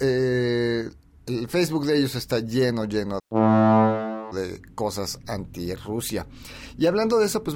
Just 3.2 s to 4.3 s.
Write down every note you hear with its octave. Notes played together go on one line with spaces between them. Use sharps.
A2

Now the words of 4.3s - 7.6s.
de cosas anti-Rusia. Y hablando de eso, pues